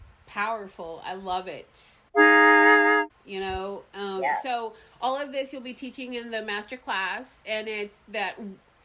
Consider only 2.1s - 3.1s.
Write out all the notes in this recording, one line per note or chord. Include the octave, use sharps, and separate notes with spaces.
D#4 G#4 F5 A#5